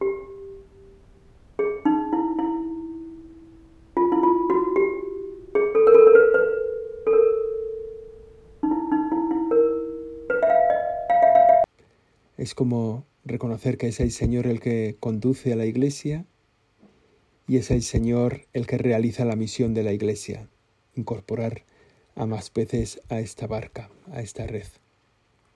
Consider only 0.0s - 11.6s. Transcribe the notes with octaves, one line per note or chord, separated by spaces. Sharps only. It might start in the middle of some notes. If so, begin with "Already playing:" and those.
G4
G#4
D#4
E4
E4
F4
E4
F4
F#4
G4
G#4
A4
A#4
A4
A#4
B4
B4
A4
A#4
D#4
E4
D#4
E4
E4
A#4
B4
E5
F5
D#5
F5
E5
F5
E5